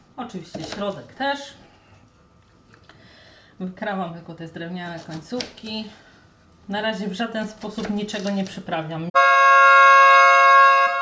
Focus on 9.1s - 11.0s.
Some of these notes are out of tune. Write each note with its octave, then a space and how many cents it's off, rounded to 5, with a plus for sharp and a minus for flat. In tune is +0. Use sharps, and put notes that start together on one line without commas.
C#5 -25 F5 +0 D#6 +30